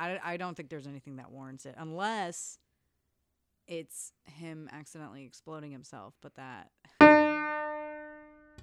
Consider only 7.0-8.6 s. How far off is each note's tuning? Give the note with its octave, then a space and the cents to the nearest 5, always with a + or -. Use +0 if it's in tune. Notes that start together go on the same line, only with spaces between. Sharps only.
D4 +45